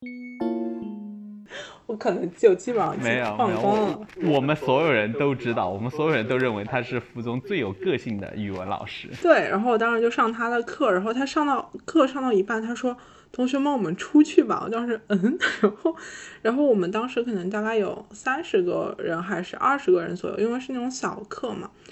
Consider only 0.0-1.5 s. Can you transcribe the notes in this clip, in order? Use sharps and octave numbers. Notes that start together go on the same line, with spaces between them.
B3 C#7
A#3 E4 F4 C#5 F5 A5
G#3